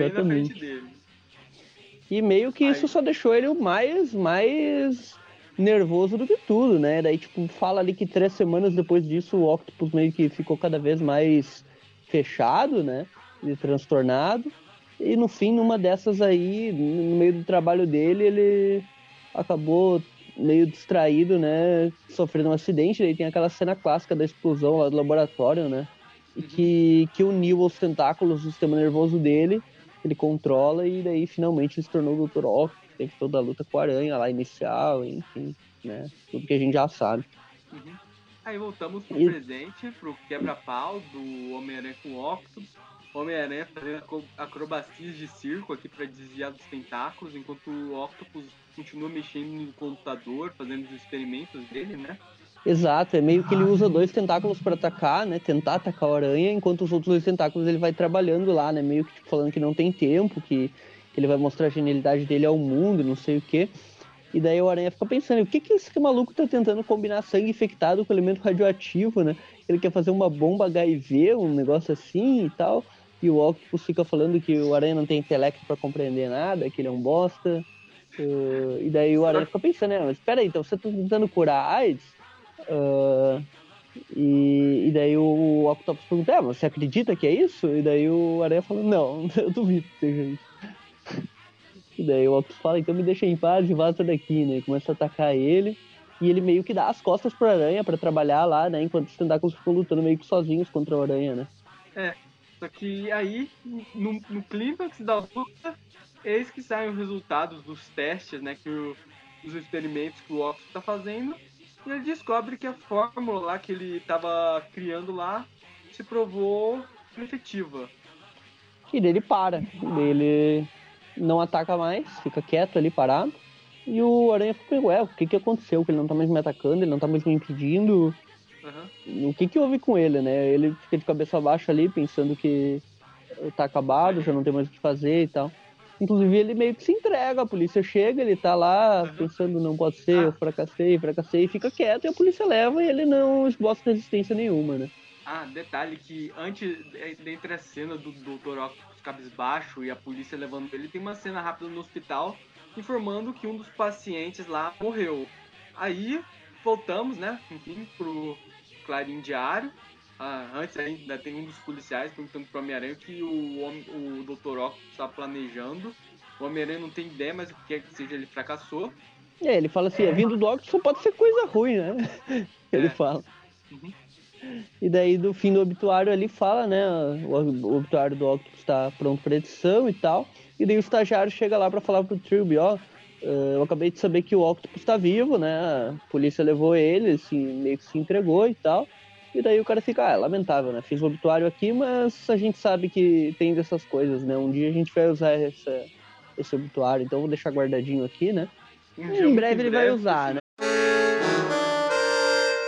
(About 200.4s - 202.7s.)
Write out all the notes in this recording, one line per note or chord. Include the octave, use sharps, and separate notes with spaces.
A3 C#4 G#4
D#3 E3 F#3
D4
D4 A#4 C5